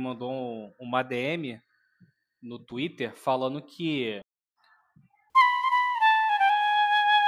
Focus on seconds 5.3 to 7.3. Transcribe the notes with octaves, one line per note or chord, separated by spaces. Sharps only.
C6
B5
C6
B5
A#5
A5
G#5
G5
G#5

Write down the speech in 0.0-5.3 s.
mandou um, uma DM no Twitter falando que